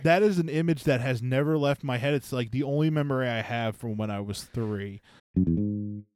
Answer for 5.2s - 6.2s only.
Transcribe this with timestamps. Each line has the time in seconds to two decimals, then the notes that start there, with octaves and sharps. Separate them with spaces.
5.36 F#2
5.47 E2
5.57 G#2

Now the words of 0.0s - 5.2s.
That is an image that has never left my head. It's like the only memory I have from when I was three.